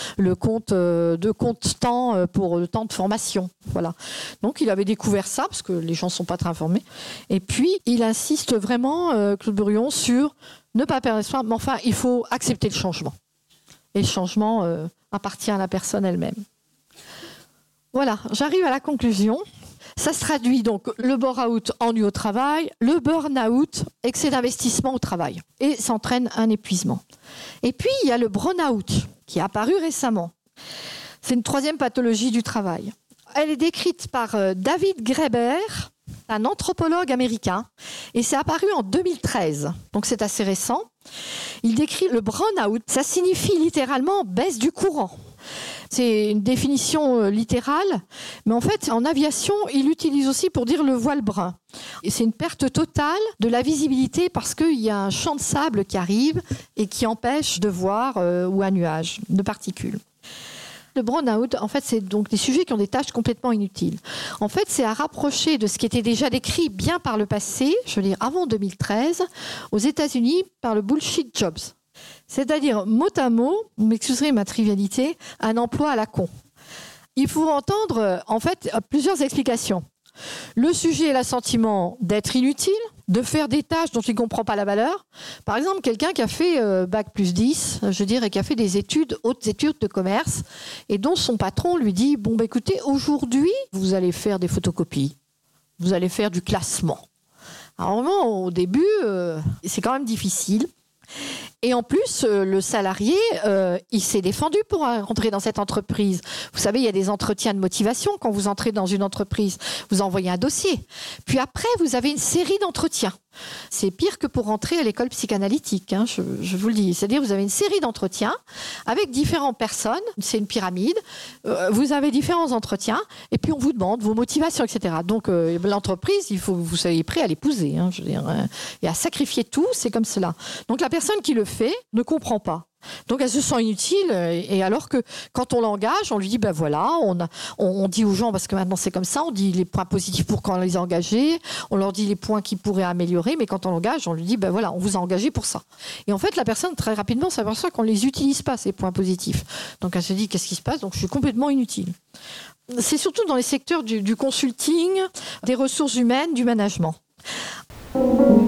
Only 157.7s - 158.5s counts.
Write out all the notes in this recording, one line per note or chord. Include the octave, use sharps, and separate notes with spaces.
C4
B3 C#4
A#3 C4
B3 C#4
G#3 A#3